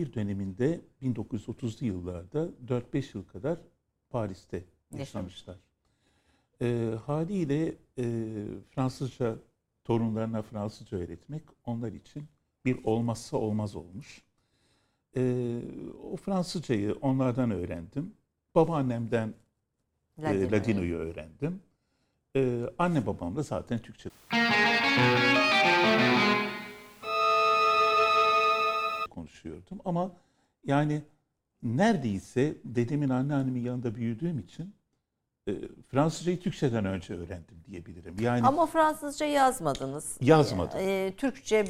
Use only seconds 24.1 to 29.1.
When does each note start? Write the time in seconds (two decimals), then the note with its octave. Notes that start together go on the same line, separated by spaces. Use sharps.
24.33 A#3
24.51 G#3
24.66 A#3
24.84 C#4
24.97 B2
25.17 C#4
25.35 D#5
25.51 G4
25.65 F3
25.83 A3
25.98 B2
26.16 G#3
27.06 A4 E5 D#6 E6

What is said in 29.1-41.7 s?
konuşuyordum ama yani neredeyse dedemin anneannemin yanında büyüdüğüm için e, Fransızcayı Türkçeden önce öğrendim diyebilirim. Yani Ama Fransızca yazmadınız. Yazmadım. Ee, Türkçe